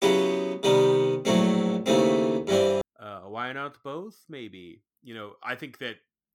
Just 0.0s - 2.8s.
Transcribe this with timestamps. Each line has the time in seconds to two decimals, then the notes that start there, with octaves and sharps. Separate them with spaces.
0.02 C#3 F#3 B3 E4 G4
0.63 C3 D#3 G3 B3
1.25 A#1 A2 F#3 A3 C4
1.86 D#2 C#3 E3 A3 C4
2.47 G2 E3 G3 C4